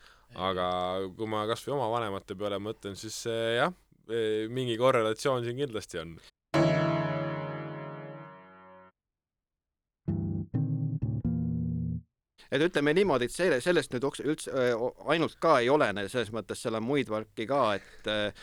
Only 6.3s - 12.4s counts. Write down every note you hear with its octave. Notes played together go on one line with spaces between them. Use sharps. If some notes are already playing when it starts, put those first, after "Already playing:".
F#2 D3 E3 G#3 A#3 E4 C#5
D2 G2 E3
A#2 D3 D#3 C4
D2 A2 C3
E2 A#2 E3 A#3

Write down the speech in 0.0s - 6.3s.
aga kui ma kas või oma vanemate peale mõtlen, siis jah, mingi korrelatsioon siin kindlasti on.